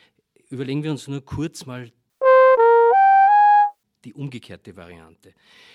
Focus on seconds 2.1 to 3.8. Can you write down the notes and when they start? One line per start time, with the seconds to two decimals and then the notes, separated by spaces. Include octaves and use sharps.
2.23 C5
2.57 A#4
2.93 G5
3.28 G#5